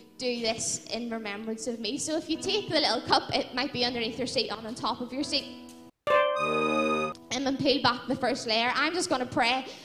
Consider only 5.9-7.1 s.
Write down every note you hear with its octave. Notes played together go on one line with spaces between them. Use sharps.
C5 D5
D#2 D#6